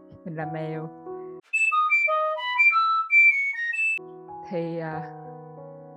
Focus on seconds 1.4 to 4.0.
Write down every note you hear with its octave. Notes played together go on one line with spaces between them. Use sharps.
E7
D#6
D7
D#5
B5
D7
E6
D7
C#7
A#6
E7